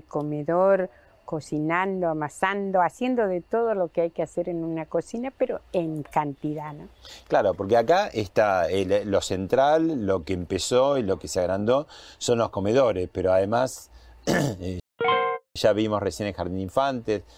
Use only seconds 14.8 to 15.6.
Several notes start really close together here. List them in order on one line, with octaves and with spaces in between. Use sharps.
A#4 F#5 C6 C5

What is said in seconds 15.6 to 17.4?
ya vimos recién el jardín de infantes,